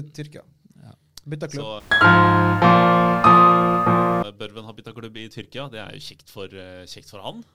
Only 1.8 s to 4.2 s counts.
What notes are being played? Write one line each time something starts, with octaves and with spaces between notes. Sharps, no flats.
G#6
G#2 F3 F6
A#2 F3
A#2 F3 D#6
A#2 F3